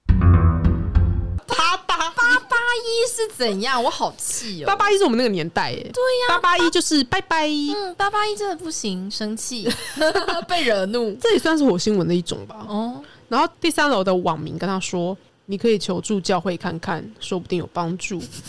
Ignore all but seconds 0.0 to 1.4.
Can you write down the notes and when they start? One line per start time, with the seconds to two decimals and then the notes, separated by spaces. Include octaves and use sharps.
0.09 F#2
0.21 F2
0.33 E2
0.64 E2
0.95 F2